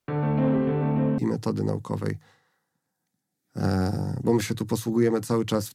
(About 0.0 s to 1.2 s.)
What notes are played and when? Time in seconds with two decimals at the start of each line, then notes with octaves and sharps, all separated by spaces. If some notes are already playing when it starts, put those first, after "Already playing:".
0.08 D3
0.23 A3
0.37 C4
0.53 G4
0.67 D3
0.82 A3
0.96 C4